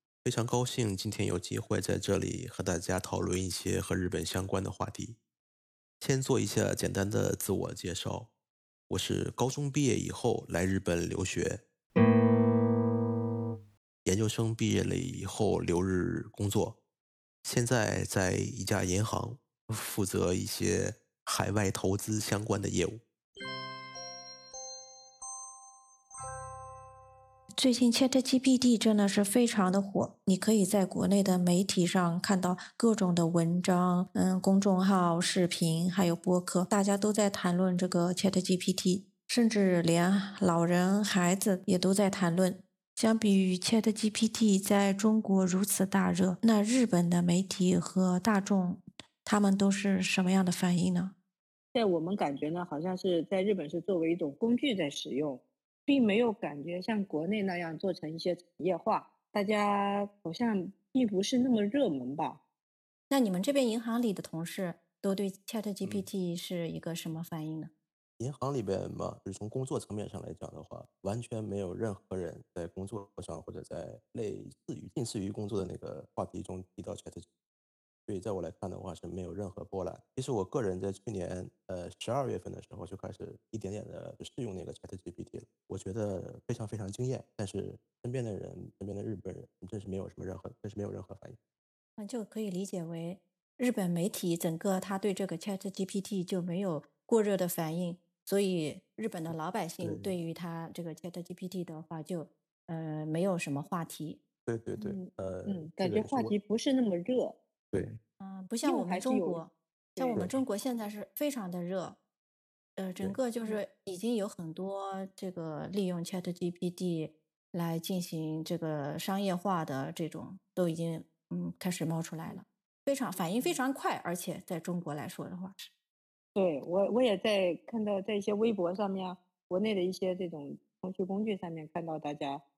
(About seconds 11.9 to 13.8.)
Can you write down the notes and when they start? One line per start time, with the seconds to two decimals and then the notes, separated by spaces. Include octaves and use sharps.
11.96 A2 A#3 B4